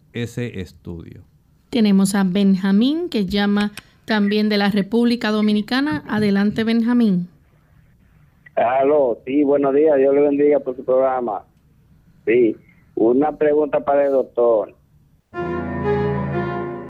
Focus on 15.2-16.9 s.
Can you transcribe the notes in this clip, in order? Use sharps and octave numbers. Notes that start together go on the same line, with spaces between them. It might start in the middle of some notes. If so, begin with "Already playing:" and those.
E2 C#3 E3 G3 F4
G#4
F4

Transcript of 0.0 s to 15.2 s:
ese estudio. Tenemos a Benjamín que llama también de la República Dominicana. Adelante, Benjamín. Aló, sí, buenos días, Dios le bendiga por su programa. Sí, una pregunta para el doctor.